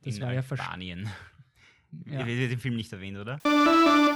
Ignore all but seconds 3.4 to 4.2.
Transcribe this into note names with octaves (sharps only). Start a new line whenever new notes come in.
D4
E4
D4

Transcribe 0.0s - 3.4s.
Das in war ja Spanien. Ja. Wird im Film nicht erwähnt, oder?